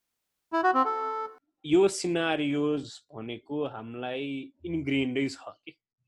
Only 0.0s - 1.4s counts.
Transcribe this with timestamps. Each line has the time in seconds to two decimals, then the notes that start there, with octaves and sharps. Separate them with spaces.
0.53 E4
0.64 F#4
0.74 C4
0.85 A4